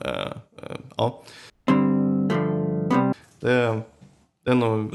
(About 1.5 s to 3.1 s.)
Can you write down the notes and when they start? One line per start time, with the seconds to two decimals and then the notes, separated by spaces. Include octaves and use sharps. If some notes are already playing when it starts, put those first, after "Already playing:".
1.68 G2 D3 G3 C4
2.30 G2 D3 F3 A3
2.91 C3 E3 G3 B3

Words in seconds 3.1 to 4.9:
det, det är nog...